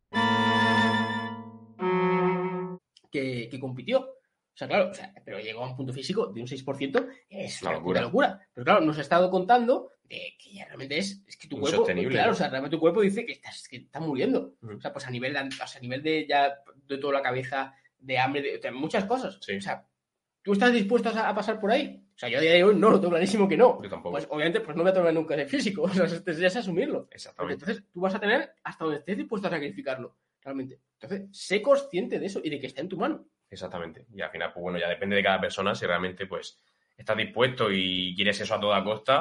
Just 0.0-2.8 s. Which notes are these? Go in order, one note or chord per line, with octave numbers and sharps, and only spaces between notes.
A2 A#3 B5 A6
F3 F#3